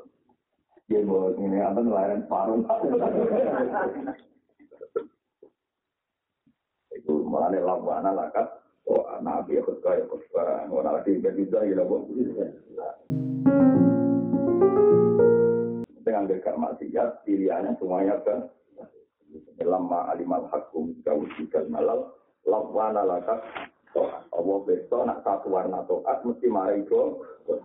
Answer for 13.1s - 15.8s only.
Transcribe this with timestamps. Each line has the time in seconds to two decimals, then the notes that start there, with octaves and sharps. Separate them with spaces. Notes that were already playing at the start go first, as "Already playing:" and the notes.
Already playing: C3 D#3
13.46 C#4
13.60 C4
13.75 A#2 F3 C#4
14.33 C#4
14.47 F4
14.61 G4
14.76 G#4
14.90 A#2 F3
15.19 A#4